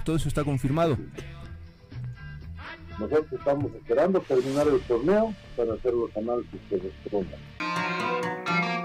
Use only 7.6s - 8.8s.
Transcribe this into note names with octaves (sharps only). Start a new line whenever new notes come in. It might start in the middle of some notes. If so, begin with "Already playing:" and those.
Already playing: F3 D#4
F#3
B3
F#3
F3 G3
A#3